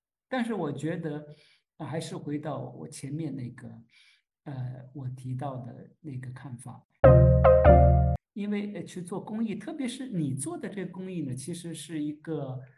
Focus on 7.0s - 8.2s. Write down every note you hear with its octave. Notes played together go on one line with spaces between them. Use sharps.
D2 C3 F3 C5 D#5
C5 D#5
D2 C3 F3 D5 F5